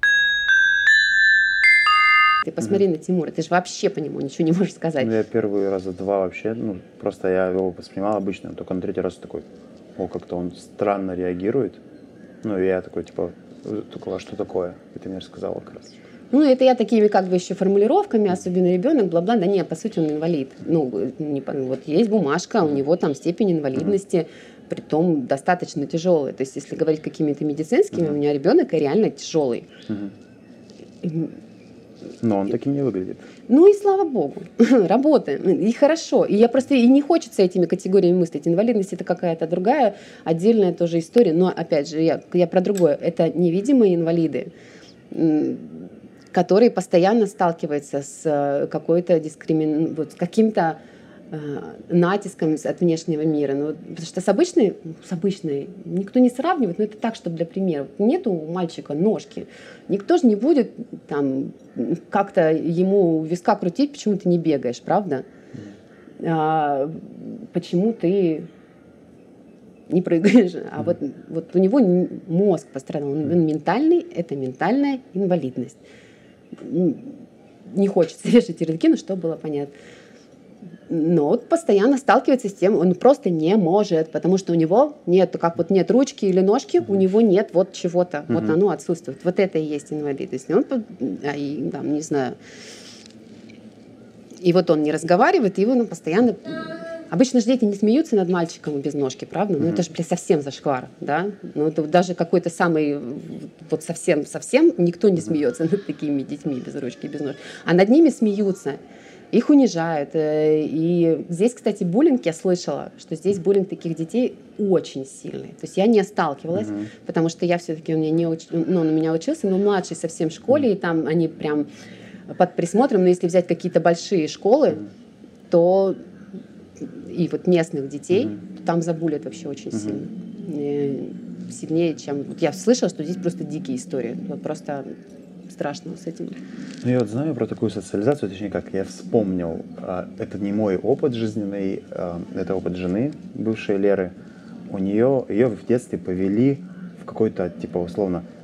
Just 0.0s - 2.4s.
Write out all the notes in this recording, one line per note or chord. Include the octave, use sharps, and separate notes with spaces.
G#6
G6
A6
C7
D#6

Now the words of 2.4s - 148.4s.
Ты посмотри угу. на Тимура, ты же вообще по нему ничего не можешь сказать. Ну, я первые раза два вообще, ну, просто я его воспринимал обычно, только на третий раз такой, о, как-то он странно реагирует. Ну, и я такой, типа, а что такое? И ты мне рассказала как раз. Ну, это я такими как бы еще формулировками, особенно ребенок, бла-бла. Да нет, по сути, он инвалид. Ну, не, вот есть бумажка, у него там степень инвалидности, при том достаточно тяжелая. То есть, если говорить какими-то медицинскими, у меня ребенок реально тяжелый. Но он таким не выглядит. Ну и слава богу, работаем, и хорошо. И я просто и не хочется этими категориями мыслить. Инвалидность это какая-то другая, отдельная тоже история. Но опять же, я, я про другое. Это невидимые инвалиды, которые постоянно сталкиваются с э, какой-то дискримин... вот, с каким-то натиском от внешнего мира. Ну, потому что с обычной, с обычной никто не сравнивает, но это так, чтобы для примера. Нету у мальчика ножки. Никто же не будет там как-то ему виска крутить, почему ты не бегаешь, правда? А, почему ты не прыгаешь. А вот, вот у него мозг пострадал, он, он ментальный, это ментальная инвалидность. Не хочется вешать ярлыки, но что было понятно но постоянно сталкивается с тем, он просто не может, потому что у него нет, как вот нет ручки или ножки, у него нет вот чего-то, mm-hmm. вот оно отсутствует. Вот это и есть инвалидность. И он, а, и, там, не знаю, и вот он не разговаривает, и его ну, постоянно... Обычно же дети не смеются над мальчиком без ножки, правда? Ну, это же, блядь, совсем зашквар, да? Ну, это даже какой-то самый, вот совсем-совсем никто не смеется над такими детьми без ручки, без ножки. А над ними смеются их унижают. Э, и здесь, кстати, буллинг, я слышала, что здесь буллинг таких детей очень сильный. То есть я не сталкивалась, угу. потому что я все-таки, у меня не уч... ну, он у меня учился, но младший совсем в школе, и там они прям под присмотром, но если взять какие-то большие школы, угу. то и вот местных детей, угу. там забулят вообще очень угу. сильно. И сильнее, чем... Вот я слышала, что здесь просто дикие истории. Вот просто страшного с этим. Ну, я вот знаю про такую социализацию, точнее, как я вспомнил, а, это не мой опыт жизненный, а, это опыт жены, бывшей Леры. У нее, ее в детстве повели в какой-то, типа, условно,